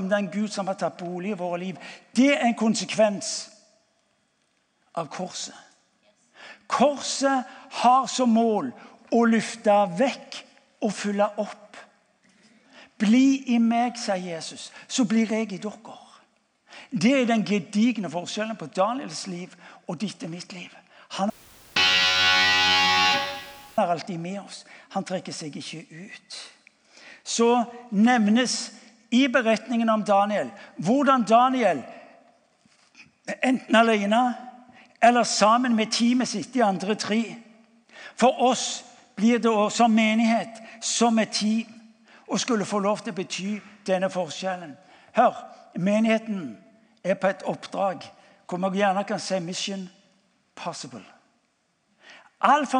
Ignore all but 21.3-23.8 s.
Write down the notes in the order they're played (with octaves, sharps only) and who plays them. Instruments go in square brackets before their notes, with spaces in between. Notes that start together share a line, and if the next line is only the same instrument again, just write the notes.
[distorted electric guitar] C#4 F#4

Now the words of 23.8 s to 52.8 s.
er alltid med oss. Han trekker seg ikke ut. Så nevnes i beretningen om Daniel hvordan Daniel, enten alene eller sammen med teamet sitt, de andre tre For oss blir det også som menighet, som et team, å skulle få lov til å bety denne forskjellen. Hør, menigheten er på et oppdrag hvor vi gjerne kan si 'mission possible'. Altfor